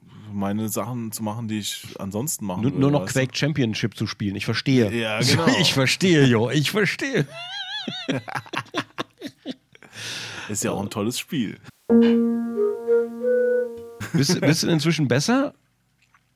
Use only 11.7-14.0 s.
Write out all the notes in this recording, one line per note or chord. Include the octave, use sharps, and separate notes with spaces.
A#3
G#4
A#4
B4